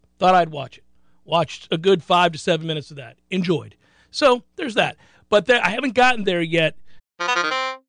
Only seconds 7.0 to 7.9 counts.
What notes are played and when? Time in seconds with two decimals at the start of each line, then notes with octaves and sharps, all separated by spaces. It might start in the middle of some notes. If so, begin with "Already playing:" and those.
7.20 F3
7.28 B3
7.36 F3
7.43 D#3
7.51 C4